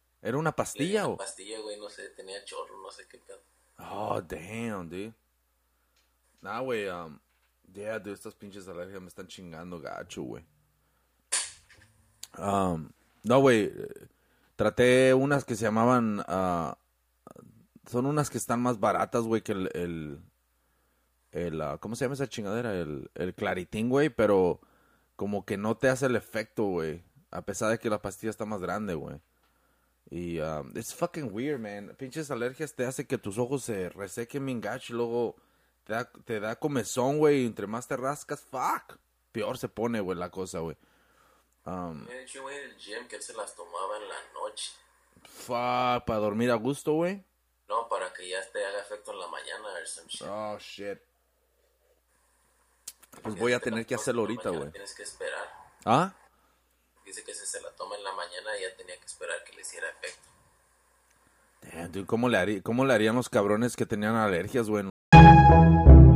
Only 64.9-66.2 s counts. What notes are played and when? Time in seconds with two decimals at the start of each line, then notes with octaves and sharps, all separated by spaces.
65.12 C#2 C#3 E3 G#5
65.49 E2 E3
65.86 C#2 C3 E3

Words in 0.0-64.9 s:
¿Era una pastilla o...? una pastilla, güey, no sé, tenía chorro, no sé qué pedo. Oh, damn, dude. Nah, güey, um, yeah, dude, estas pinches alergias me están chingando gacho, güey. Um, no, güey, eh, traté unas que se llamaban, ah, son unas que están más baratas, güey, que el, el, el, ah, ¿cómo se llama esa chingadera? El, el claritín, güey, pero como que no te hace el efecto, güey, a pesar de que la pastilla está más grande, güey. Y um, it's fucking weird, man. Pinches alergias te hace que tus ojos se resequen bien gacho y luego te da, te da comezón, güey. Y entre más te rascas, fuck. Peor se pone, güey, la cosa, güey. Um, Me dicho, güey, el gym que él se las tomaba en la noche. fuck, para dormir a gusto, güey. No, para que ya te haga efecto en la mañana or some shit. Oh, shit. Pues voy a tener que hacerlo ahorita, güey. Tienes que esperar. ¿Ah? Dice que si se la toma en la mañana ya tenía que esperar que le hiciera efecto. Damn, dude, ¿cómo le, harí- ¿cómo le harían los cabrones que tenían alergias, güey, en